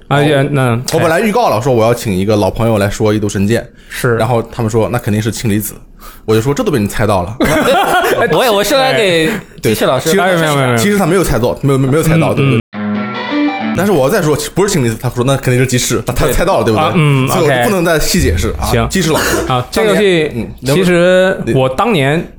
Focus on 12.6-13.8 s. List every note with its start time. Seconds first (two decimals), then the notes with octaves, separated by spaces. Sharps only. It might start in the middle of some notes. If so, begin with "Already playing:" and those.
12.74 G#2
12.95 B2
13.14 A#4 B4
13.29 D4 D5
13.48 G5
13.60 A2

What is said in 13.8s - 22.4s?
但是我再说不是氢离子，他说那肯定是鸡翅，他猜到了，对不对？嗯，所以我不能再细解释啊。行，鸡翅老师啊，这个游戏其实我当年